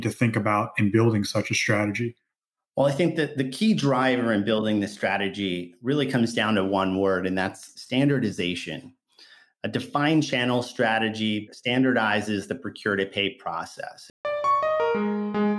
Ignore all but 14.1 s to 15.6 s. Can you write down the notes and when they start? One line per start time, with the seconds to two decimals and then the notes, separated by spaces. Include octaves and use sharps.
14.25 D5
14.44 C#6
14.63 D#5
14.80 A#4
14.94 G#3
15.34 G#3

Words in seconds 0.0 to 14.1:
to think about in building such a strategy? Well i think that the key driver in building the strategy really comes down to one word and that's standardization. A defined channel strategy standardizes the procure to pay process.